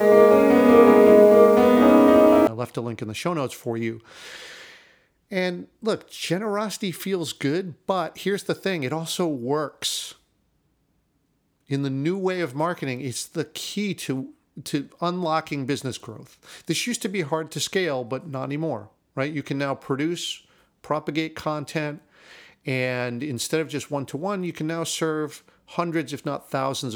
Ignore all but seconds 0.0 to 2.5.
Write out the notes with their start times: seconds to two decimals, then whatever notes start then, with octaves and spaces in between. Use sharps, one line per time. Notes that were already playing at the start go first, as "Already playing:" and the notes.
Already playing: G#3 A#3
0.12 A#3
0.31 C#4
0.50 B3
0.69 A#3
0.87 G#3
1.06 G#3
1.31 A#3
1.57 B3
1.77 D#4
1.82 C#4
2.08 D#4
2.32 E4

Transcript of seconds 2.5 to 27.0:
I left a link in the show notes for you. And look, generosity feels good, but here's the thing it also works. In the new way of marketing, it's the key to, to unlocking business growth. This used to be hard to scale, but not anymore, right? You can now produce, propagate content, and instead of just one to one, you can now serve hundreds, if not thousands,